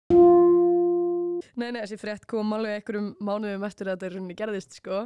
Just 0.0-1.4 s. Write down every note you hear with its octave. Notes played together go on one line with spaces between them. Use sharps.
F4